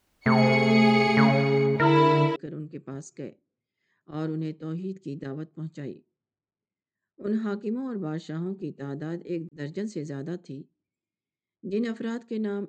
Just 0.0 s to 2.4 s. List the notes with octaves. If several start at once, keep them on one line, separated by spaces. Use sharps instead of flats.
C3 A3 G#4 C#7
C#3
D3 E4 A#4